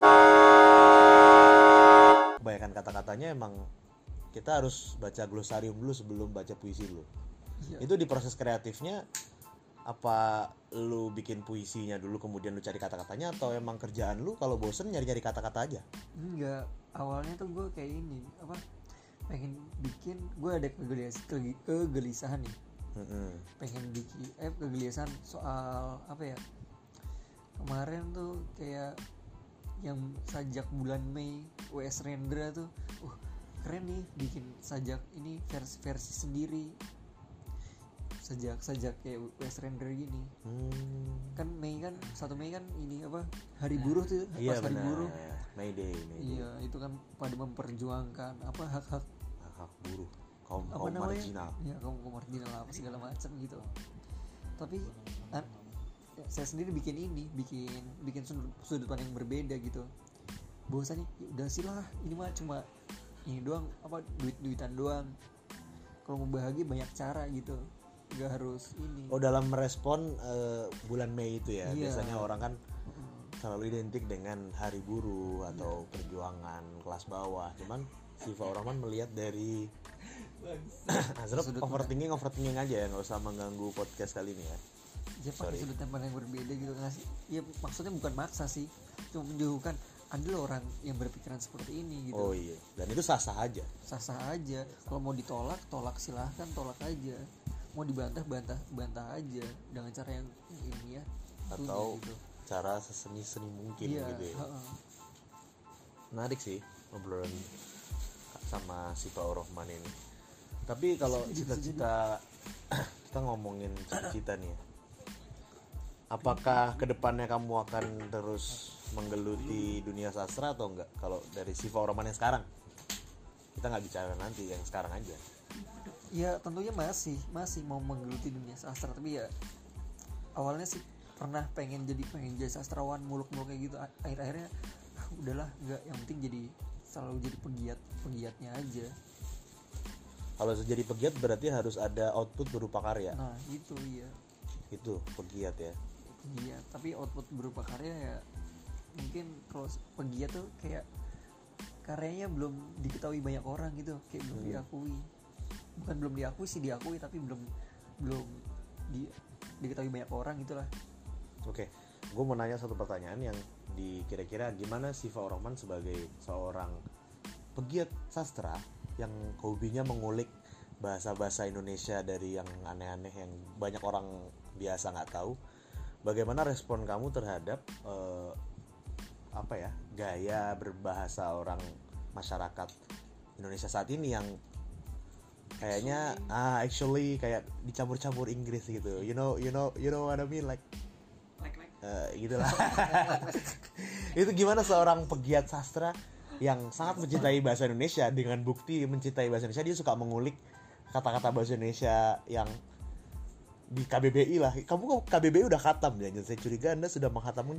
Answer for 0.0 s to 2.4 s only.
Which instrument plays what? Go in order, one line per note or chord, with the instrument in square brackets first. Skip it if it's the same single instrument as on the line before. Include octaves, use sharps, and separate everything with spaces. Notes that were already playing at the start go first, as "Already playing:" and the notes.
[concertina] D#4 F#4 G#4 C#5 F5 F#5